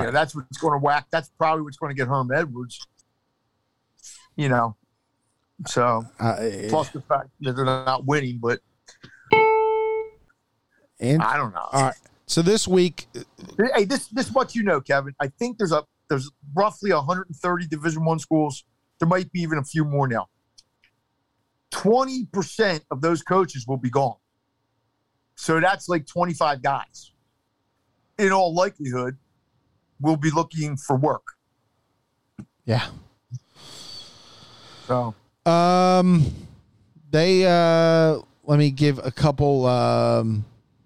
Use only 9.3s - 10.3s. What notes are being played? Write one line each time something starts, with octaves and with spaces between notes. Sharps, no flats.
A4